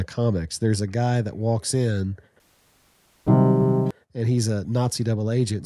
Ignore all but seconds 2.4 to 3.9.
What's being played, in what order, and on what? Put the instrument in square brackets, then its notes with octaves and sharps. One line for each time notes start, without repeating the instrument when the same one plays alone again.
[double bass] C3 [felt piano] D#3 F#3 G3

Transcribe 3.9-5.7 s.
and he's a Nazi double agent.